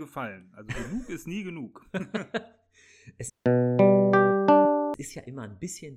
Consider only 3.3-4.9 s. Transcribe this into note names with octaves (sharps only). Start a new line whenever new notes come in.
B2
G3
G4
D4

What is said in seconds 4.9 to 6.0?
ist ja immer ein bisschen